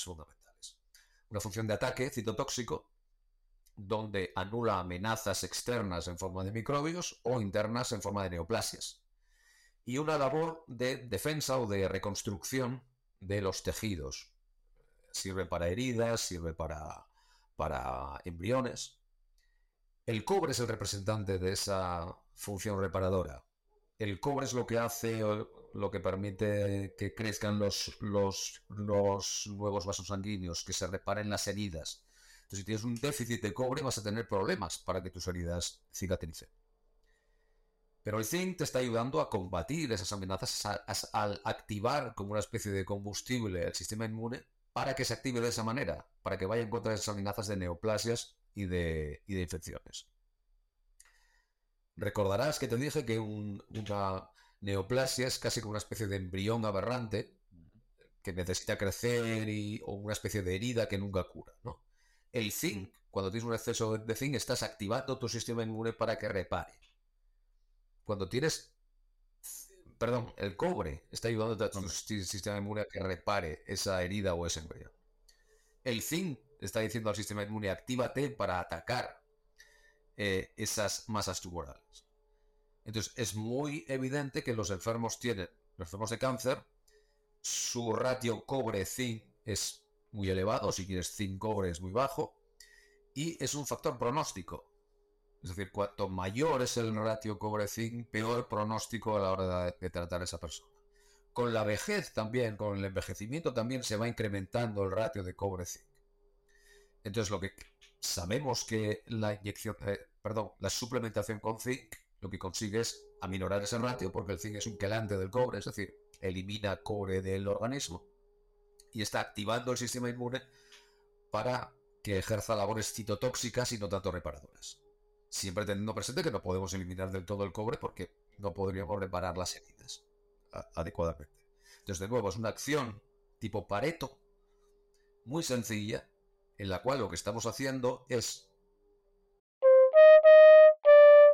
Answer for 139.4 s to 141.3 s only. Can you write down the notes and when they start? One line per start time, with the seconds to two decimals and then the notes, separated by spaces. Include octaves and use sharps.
139.64 C5
139.94 D#5
140.25 D#5
140.87 D5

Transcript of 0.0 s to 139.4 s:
fundamentales. Una función de ataque citotóxico, donde anula amenazas externas en forma de microbios o internas en forma de neoplasias. Y una labor de defensa o de reconstrucción de los tejidos. Sirve para heridas, sirve para, para embriones. El cobre es el representante de esa función reparadora el cobre es lo que hace, lo que permite que crezcan los, los, nuevos vasos sanguíneos, que se reparen las heridas. Entonces, si tienes un déficit de cobre, vas a tener problemas para que tus heridas cicatricen. Pero el zinc te está ayudando a combatir esas amenazas al activar como una especie de combustible el sistema inmune para que se active de esa manera, para que vaya en contra de esas amenazas de neoplasias y de, y de infecciones. Recordarás que te dije que una neoplasia es casi como una especie de embrión aberrante que necesita crecer y, o una especie de herida que nunca cura, ¿no? El zinc, cuando tienes un exceso de zinc, estás activando tu sistema inmune para que repare. Cuando tienes, perdón, el cobre está ayudando a tu sistema inmune a que repare esa herida o ese embrión. El zinc está diciendo al sistema inmune, actívate para atacar eh, esas masas tumorales. Entonces, es muy evidente que los enfermos tienen, los enfermos de cáncer, su ratio cobre-zinc es muy elevado, si quieres zinc-cobre es muy bajo, y es un factor pronóstico. Es decir, cuanto mayor es el ratio cobre-zinc, peor pronóstico a la hora de, tratar a esa persona. Con la vejez también, con el envejecimiento también se va incrementando el ratio de cobre-zinc. Entonces, lo que sabemos que la inyección, eh, perdón, la suplementación con zinc lo que consigue es aminorar ese ratio porque el zinc es un quelante del cobre, es decir, elimina cobre del organismo y está activando el sistema inmune para que ejerza labores citotóxicas y no tanto reparadoras. Siempre teniendo presente que no podemos eliminar del todo el cobre porque no podríamos reparar las heridas adecuadamente. Entonces, de nuevo, es una acción tipo Pareto, muy sencilla, en la cual lo que estamos haciendo es